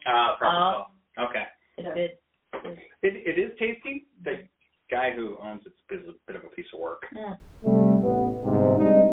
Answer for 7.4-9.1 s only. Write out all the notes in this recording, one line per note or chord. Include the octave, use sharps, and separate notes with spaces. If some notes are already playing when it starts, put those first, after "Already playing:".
C3 G3 A3
A1 B3
G1 G#2 C3
G3 G#3 C4 D4 D#4